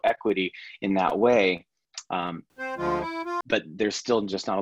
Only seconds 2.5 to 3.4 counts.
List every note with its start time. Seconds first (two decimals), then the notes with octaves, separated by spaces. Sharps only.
2.58 C4 C5
2.77 D2 D3 F3 G#3 F4
3.01 E4
3.25 F4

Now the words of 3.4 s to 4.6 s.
but there's still just not